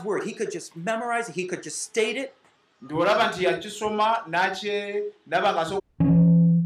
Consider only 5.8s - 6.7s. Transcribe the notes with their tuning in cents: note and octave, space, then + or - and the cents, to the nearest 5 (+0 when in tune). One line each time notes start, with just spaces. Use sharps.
E3 +45 C#4 +0